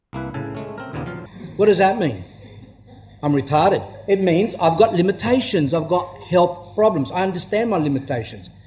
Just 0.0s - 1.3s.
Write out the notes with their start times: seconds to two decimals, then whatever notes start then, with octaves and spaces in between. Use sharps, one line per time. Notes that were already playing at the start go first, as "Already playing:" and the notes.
0.13 C2 A#3 E4 B4
0.34 A2 C#3 A4 G#5
0.55 G#3 A3 C#4
0.78 C4 A#4
0.93 D#2 A#2 C#3 A#3 B3
1.06 F3 F#3 F4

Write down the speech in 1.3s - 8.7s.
What does that mean? I'm retarded. It means I've got limitations. I've got health problems. I understand my limitations.